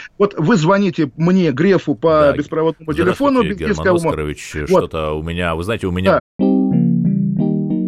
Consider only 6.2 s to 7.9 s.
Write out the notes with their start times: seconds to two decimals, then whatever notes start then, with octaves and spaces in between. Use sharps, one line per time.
6.39 G3 C4 D#4 G4
6.71 C#3 F3 A#3
7.05 C#3 E3 G3
7.37 D#3 G3 A#3 D#4 G4
7.70 F#3 A#3 D#4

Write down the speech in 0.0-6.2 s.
вот вы звоните мне, Грефу, по Да. беспроводному телефону, дисковому. Оскарович. Вот. Что-то у меня, вы знаете, у меня Да.